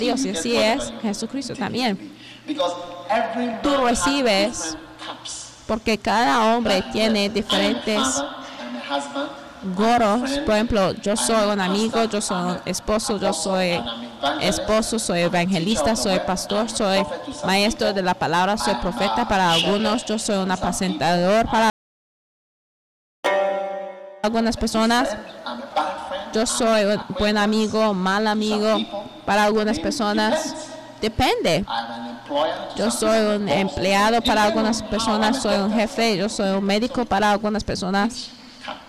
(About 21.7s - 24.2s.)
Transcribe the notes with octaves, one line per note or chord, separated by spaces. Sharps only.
F#3 G3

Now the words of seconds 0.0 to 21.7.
Dios, y así es Jesucristo también. Tú recibes porque cada hombre tiene diferentes goros. Por ejemplo, yo soy un amigo, yo soy un esposo, yo soy esposo, soy evangelista, soy pastor, soy maestro de la palabra, soy profeta para algunos, yo soy un apacentador para